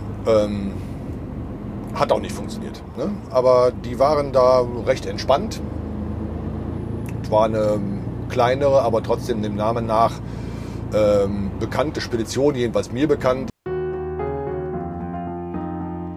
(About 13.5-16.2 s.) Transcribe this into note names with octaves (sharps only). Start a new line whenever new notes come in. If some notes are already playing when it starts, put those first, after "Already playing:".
D#2 F#4
D#2 F#4
C#3 G#4
D#2 F#4
F2 F4
F2
F4
F3
F2 D#4
F3